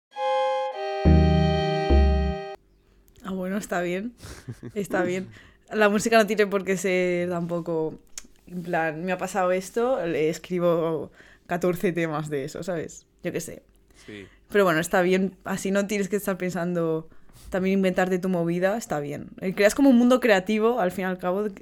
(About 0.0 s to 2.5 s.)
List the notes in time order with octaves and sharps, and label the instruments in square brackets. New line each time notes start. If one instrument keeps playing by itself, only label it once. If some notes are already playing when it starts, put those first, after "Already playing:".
[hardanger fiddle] C5 G#5
G4 D#5
[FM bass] D#2 [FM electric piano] D#3 F#3
[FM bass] C#2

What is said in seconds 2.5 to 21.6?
Ah, bueno, está bien. Está bien. La música no tiene por qué ser tampoco. En plan, me ha pasado esto, le escribo 14 temas de eso, ¿sabes? Yo qué sé. Pero bueno, está bien. Así no tienes que estar pensando también inventarte tu movida, está bien. Eh, Creas como un mundo creativo, al fin y al cabo,